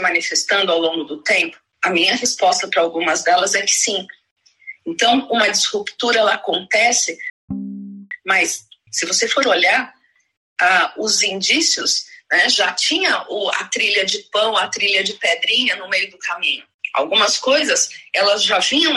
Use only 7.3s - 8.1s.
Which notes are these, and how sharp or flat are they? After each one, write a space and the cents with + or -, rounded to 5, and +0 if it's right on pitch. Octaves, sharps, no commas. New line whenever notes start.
G3 +30 C4 +25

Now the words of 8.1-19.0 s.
mas se você for olhar, ah, os indícios né, já tinha o, a trilha de pão, a trilha de pedrinha no meio do caminho. Algumas coisas elas já vinham